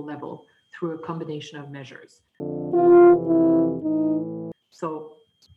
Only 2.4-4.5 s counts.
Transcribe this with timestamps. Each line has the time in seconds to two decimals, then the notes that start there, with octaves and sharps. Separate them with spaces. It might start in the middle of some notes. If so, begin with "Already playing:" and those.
Already playing: F2 D3
2.74 F2 C3 E3 F4
3.27 E4
3.81 A2 E3 D#4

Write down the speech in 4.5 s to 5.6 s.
So,